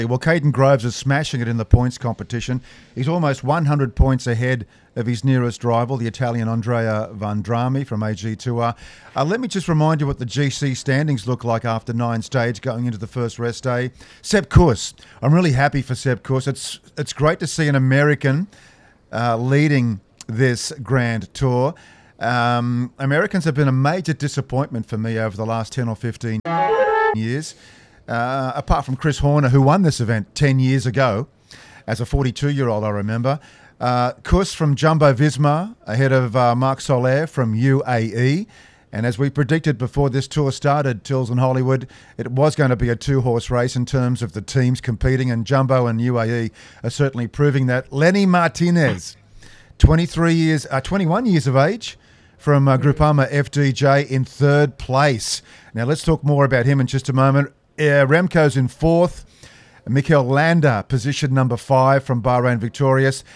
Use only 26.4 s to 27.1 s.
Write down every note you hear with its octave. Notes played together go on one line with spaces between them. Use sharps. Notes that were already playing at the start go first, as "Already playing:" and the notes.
E3
F#3
G#3 A4
C5
A4